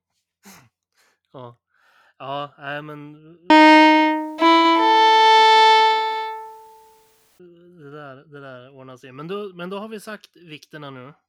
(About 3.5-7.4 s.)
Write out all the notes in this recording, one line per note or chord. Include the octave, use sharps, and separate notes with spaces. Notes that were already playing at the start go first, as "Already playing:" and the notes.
Already playing: D#4
E4
A4